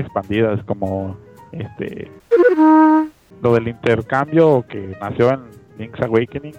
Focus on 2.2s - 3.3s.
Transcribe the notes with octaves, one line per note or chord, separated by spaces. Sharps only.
A#4
F4
B4
F#4
D#4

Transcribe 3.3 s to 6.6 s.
lo del intercambio que nació en Link's Awakening,